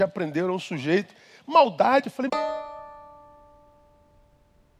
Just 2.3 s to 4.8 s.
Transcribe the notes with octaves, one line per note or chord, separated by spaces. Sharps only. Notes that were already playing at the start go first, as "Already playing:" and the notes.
D4 D#5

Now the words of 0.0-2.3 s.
já prenderam o sujeito. Maldade, falei,